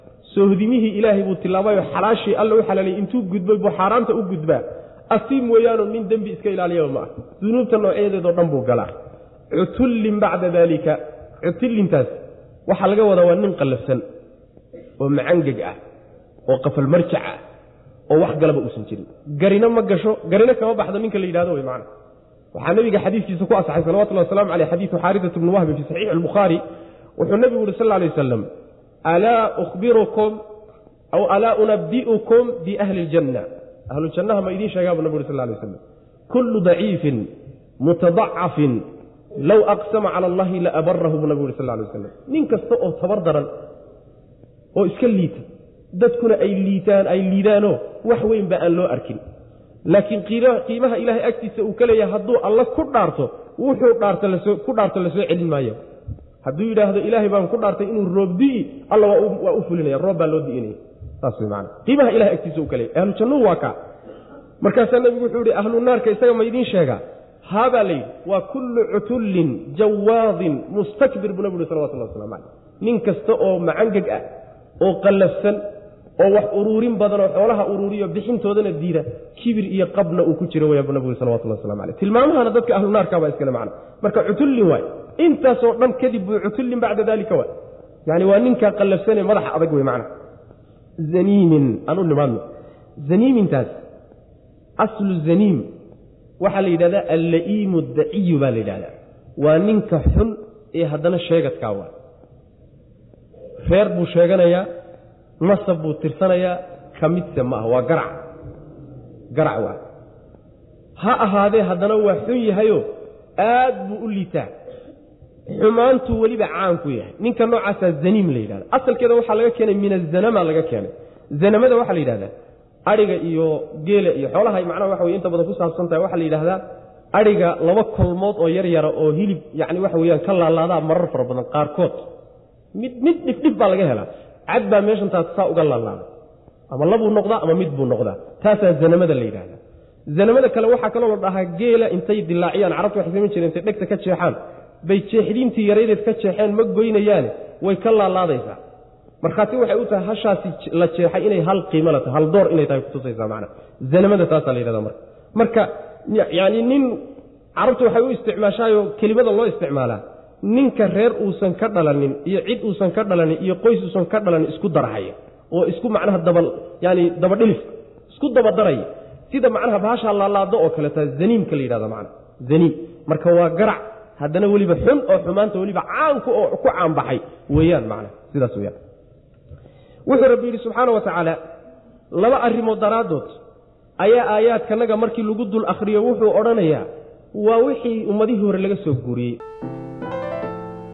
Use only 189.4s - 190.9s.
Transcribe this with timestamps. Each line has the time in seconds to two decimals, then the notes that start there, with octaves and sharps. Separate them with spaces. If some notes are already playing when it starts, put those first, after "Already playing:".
Already playing: A4
189.61 C3 E3
190.01 A2 F3 B4
190.11 C5
190.22 D5
190.32 E5
190.42 A2 F3 A4